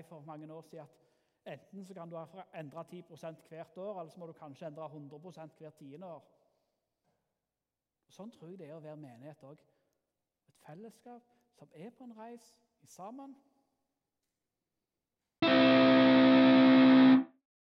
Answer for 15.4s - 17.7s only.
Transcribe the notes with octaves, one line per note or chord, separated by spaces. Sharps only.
C4 E4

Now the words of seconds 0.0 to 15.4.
for mange år siden at enten så kan du endre 10% hvert år, eller så må du kanskje endre 100% hvert tiende år. Sånn tror jeg det er å være menighet òg. Et fellesskap som er på en reis sammen.